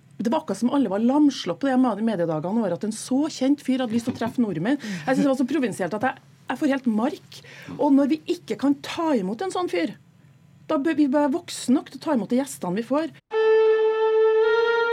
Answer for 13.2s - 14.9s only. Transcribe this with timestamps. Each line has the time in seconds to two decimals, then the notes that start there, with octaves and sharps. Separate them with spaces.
13.33 A4
13.70 A4
14.42 A#4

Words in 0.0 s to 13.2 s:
det var akkurat som alle var lamslått på de mediedagene over at en så kjent fyr hadde lyst til å treffe nordmenn. Jeg synes det var så provinsielt at jeg, jeg får helt mark. Og når vi ikke kan ta imot en sånn fyr, da bør vi være voksne nok til å ta imot de gjestene vi får.